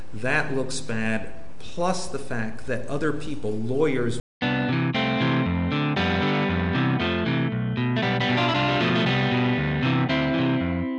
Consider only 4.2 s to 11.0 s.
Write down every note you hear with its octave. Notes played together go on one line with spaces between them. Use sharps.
C2 B3 D4
C3 E3
C2 A3 C4
C3 E3
F2
D3
F2 G3 B3
D3
F2
C3 E3
F2 F3 A3
C3 E3
B1
B2
A3
B1 G3 B3
G3 B3
B2
D4 F4
E4
C2 D4 F4
G3
B2 F3 A3
A3
C2 G3 B3
B2
D2
C3 E3
D2 C4 E4
E3
C3
F2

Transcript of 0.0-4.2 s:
that looks bad, plus the fact that other people, lawyers,